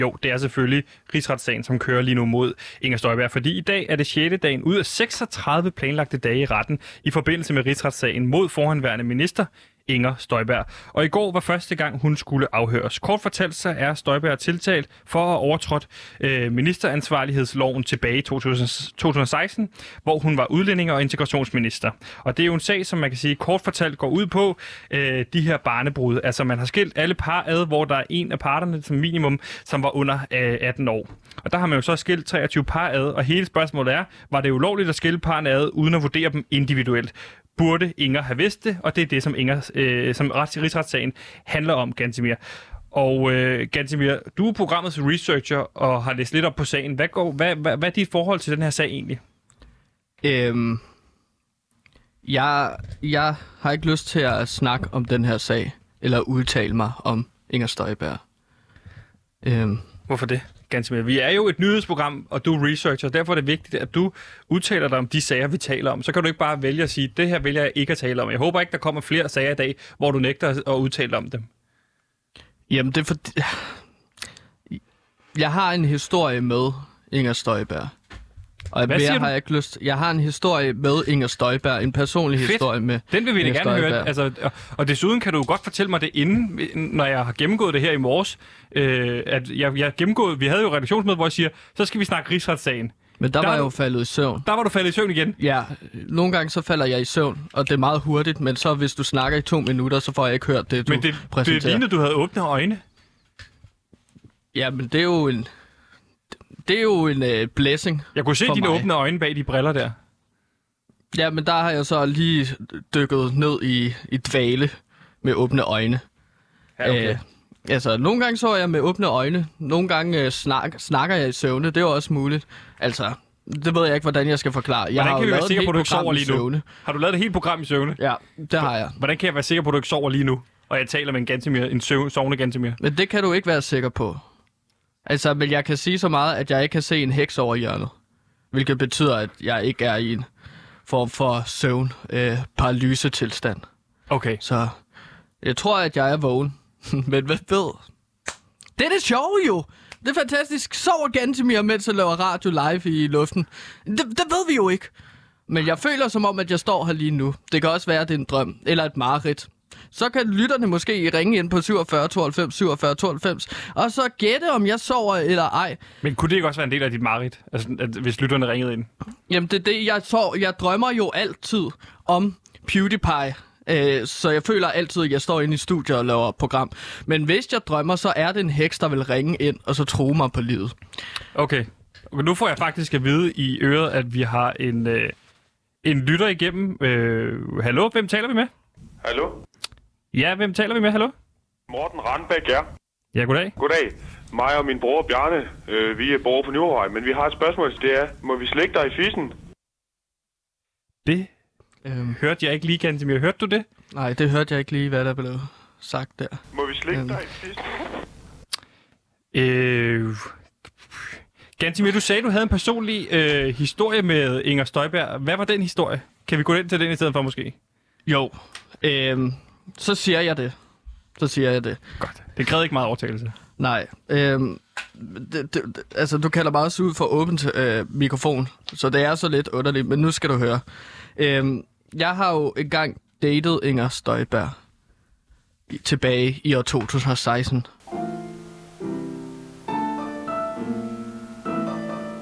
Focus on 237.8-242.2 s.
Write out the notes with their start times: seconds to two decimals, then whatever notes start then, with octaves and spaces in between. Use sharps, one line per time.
237.87 G5
237.91 A2 E3 A3 F4 F5
238.80 C3 E3 G3
239.68 D3 A3 A4 A5
239.98 D5 D6
240.27 E5 E6
240.56 A#2 A3
241.45 A2 E3 A3 E5 E6
241.67 D5 D6
241.89 D5 D6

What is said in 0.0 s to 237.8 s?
Jo, det er selvfølgelig rigsretssagen, som kører lige nu mod Inger Støjberg. Fordi i dag er det 6. dagen ud af 36 planlagte dage i retten i forbindelse med rigsretssagen mod forhåndværende minister Inger Støjberg. Og i går var første gang, hun skulle afhøres. Kort fortalt så er Støjberg tiltalt for at have overtrådt øh, ministeransvarlighedsloven tilbage i 2000, 2016, hvor hun var udlændinge- og integrationsminister. Og det er jo en sag, som man kan sige kort fortalt går ud på øh, de her barnebrud. Altså man har skilt alle par ad, hvor der er en af parterne som minimum, som var under øh, 18 år. Og der har man jo så skilt 23 par ad, og hele spørgsmålet er, var det ulovligt at skille parne ad, uden at vurdere dem individuelt? Burde Inger have vidst det, og det er det, som, Inger, øh, som rets, rigsretssagen handler om, Gantemir. Og øh, Gantemir, du er programmets researcher og har læst lidt op på sagen. Hvad, går, hvad, hvad, hvad er dit forhold til den her sag egentlig? Øhm, jeg, jeg har ikke lyst til at snakke om den her sag, eller udtale mig om Inger Støjberg. Øhm, Hvorfor det, Gantemir? Vi er jo et nyhedsprogram, og du er researcher, derfor er det vigtigt, at du udtaler dig om de sager, vi taler om. Så kan du ikke bare vælge at sige, det her vælger jeg ikke at tale om. Jeg håber ikke, der kommer flere sager i dag, hvor du nægter at udtale om dem. jamen, det er fordi... Jeg har en historie med Inger Støjberg. Og Hvad mere har jeg ikke lyst... Jeg har en historie med Inger Støjberg, en personlig Fedt. historie med Den vil vi da gerne høre. Støjberg. Altså, og, og desuden kan du godt fortælle mig det inden, når jeg har gennemgået det her i morges. Øh, at jeg, jeg gennemgået, vi havde jo redaktionsmøde, hvor jeg siger, så skal vi snakke rigsretssagen. Men der, Der var jeg jo faldet i søvn. Der var du faldet i søvn igen. Ja, nogle gange så falder jeg i søvn, og det er meget hurtigt, men så hvis du snakker i to minutter, så får jeg ikke hørt det, du Men det, præsenterer. det lignede, du havde åbne øjne. Ja, men det er jo en... Det er jo en uh, blessing. Jeg kunne se dine mig. åbne øjne bag de briller der. Ja, men der har jeg så lige dykket ned i, i dvale med åbne øjne. Ja, okay. Øh, altså, nogle gange så jeg med åbne øjne. Nogle gange uh, snak, snakker jeg i søvne. Det er jo også muligt. Altså, det ved jeg ikke, hvordan jeg skal forklare. Jeg Hvordan har kan jo vi være sikre et på, at du helt ikke sover lige nu? søvne. Har du lavet det hele program i søvne? Ja, det har jeg. Hvordan kan jeg være sikker på, at du ikke sover lige nu? Og jeg taler med en Gantemir, en søv, sovende Gantemir. Men det kan du ikke være sikker på. Altså, men jeg kan sige så meget, at jeg ikke kan se en heks over hjørnet. Hvilket betyder, at jeg ikke er i en form for søvn, øh, paralysetilstand. Okay. Så jeg tror, at jeg er vågen. men hvad ved? Det er det sjove jo! Det er fantastisk. Sover Gantemir, mens jeg laver radio live i luften. Det, det ved vi jo ikke. Men jeg føler som om, at jeg står her lige nu. Det kan også være, at det er en drøm. Eller et mareridt. Så kan lytterne måske ringe ind på 47 92 47 92, og så gætte, om jeg sover eller ej. Men kunne det ikke også være en del af dit mareridt? Altså, at, hvis lytterne ringede ind? Jamen, det er det, jeg så. Jeg drømmer jo altid om PewDiePie. Øh, så jeg føler altid, at jeg står inde i studiet og laver program. Men hvis jeg drømmer, så er det en heks, der vil ringe ind og så true mig på livet. Okay. Og nu får jeg faktisk at vide i øret, at vi har en, øh, en lytter igennem. Øh, hallo, hvem taler vi med? Hallo? Ja, hvem taler vi med? Hallo? Morten Randbæk, ja. Ja, goddag. Goddag. Mig og min bror Bjarne, øh, vi er bor på Nyhavnvej, men vi har et spørgsmål, det er, må vi slække dig i fissen? Det Øhm, hørte jeg ikke lige, Gantemir. Hørte du det? nej, det hørte jeg ikke lige, hvad der blev sagt der. Må vi slække Øhm. dig i fissen? Øh... Gantemir, du sagde, du havde en personlig øh, historie med Inger Støjberg. Hvad var den historie? Kan vi gå ind til den i stedet for måske? Jo, øhm, så siger jeg det. Så siger jeg det. Godt. Det krævede ikke meget overtagelse. Nej. Øhm, det, det, altså, du kalder mig også ud for åbent øh, mikrofon, så det er så lidt underligt, men nu skal du høre. Øhm, jeg har jo engang datet Inger Støjberg tilbage i år 2016.